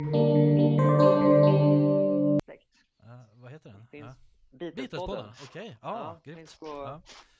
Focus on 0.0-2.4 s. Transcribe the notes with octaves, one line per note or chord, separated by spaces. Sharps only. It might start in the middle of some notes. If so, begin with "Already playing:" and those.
Already playing: D3 A#4
G3 A#3 D4
D3
G3 A#3 D4
D3 C5
D5
G3 D4 C5
D3
G3 D4